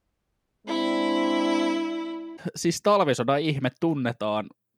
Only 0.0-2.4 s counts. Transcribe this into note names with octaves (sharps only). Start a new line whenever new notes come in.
G#3 C4 D4 E4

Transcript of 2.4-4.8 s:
Siis talvisodan ihme tunnetaan.